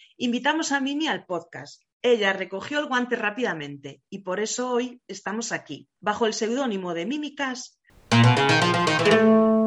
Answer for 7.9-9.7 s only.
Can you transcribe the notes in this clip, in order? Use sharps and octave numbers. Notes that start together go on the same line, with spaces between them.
A#2
B2
C#3
D#3
F3
F3
D#3
E3
G#3
A3